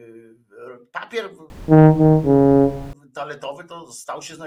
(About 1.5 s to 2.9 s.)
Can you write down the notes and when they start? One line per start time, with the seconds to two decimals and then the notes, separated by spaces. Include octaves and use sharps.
1.70 D#3
1.98 D#3
2.26 C#3